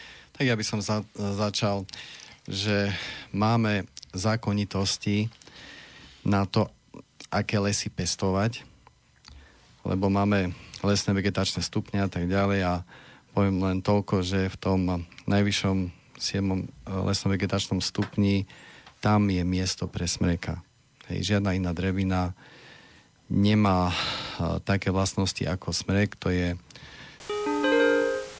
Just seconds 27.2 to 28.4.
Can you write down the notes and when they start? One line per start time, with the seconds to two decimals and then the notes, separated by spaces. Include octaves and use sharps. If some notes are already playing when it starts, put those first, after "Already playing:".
27.29 G#4
27.46 D4
27.63 D4 C5
27.72 A#4
27.80 G#4 C5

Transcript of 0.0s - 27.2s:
Tak ja by som za, začal, že máme zákonitosti na to, aké lesy pestovať, lebo máme lesné vegetačné stupne a tak ďalej a poviem len toľko, že v tom najvyššom 7. lesnom vegetačnom stupni tam je miesto pre smreka. Hej, žiadna iná drevina nemá uh, také vlastnosti ako smrek, to je uh,